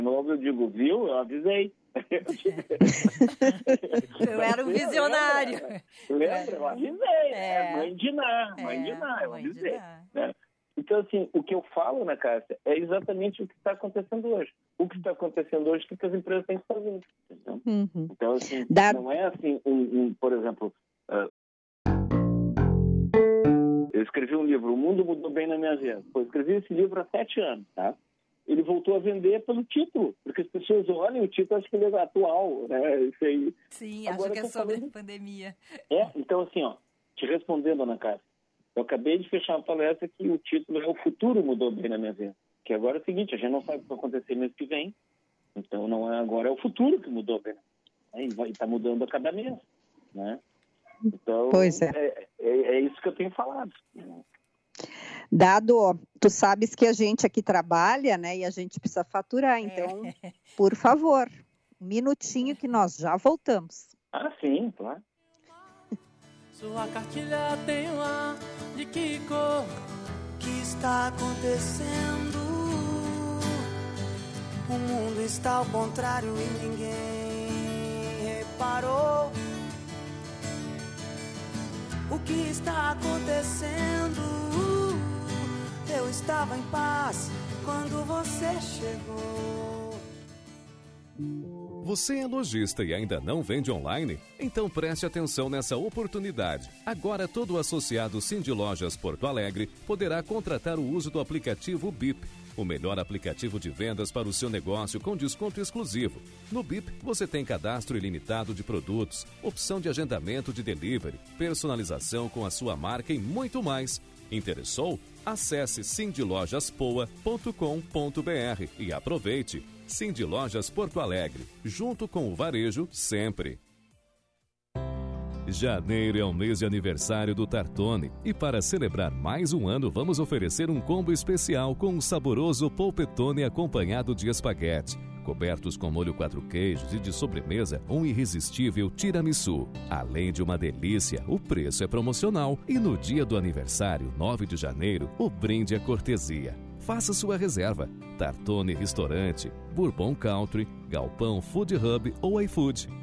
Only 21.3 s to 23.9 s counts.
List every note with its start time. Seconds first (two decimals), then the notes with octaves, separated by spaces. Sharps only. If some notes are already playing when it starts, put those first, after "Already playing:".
21.86 F#1
22.11 A#1
22.57 F1
23.14 A3
23.45 D3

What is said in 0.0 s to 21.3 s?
novo, eu digo, viu, eu avisei. eu era um visionário. Lembra? Eu avisei. É, é mãe de Ná, mãe é, de Ná, eu avisei. Né? Então, assim, o que eu falo, né, Cássia, é exatamente o que está acontecendo hoje. O que está acontecendo hoje, o que as empresas têm que fazer. Uhum. Então, assim, não é assim, um, um, por exemplo, uh,